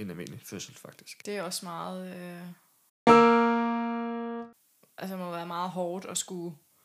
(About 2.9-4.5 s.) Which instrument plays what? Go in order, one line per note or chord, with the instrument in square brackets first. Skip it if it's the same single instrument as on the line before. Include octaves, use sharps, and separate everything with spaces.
[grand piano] A#3 A#4 E6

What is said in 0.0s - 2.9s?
en almindelig fødsel faktisk. Det er også meget, øh,